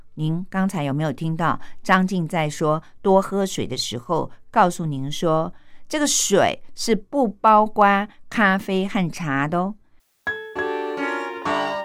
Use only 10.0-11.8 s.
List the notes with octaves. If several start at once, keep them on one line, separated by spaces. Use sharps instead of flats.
A4 G#6
D4 F#4 G4 A4 G#6
C#4 F4 A#4
D3 G3 E5 A#5 C#6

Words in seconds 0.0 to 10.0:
您刚才有没有听到张静在说多喝水的时候，告诉您说这个水是不包括咖啡和茶的哦，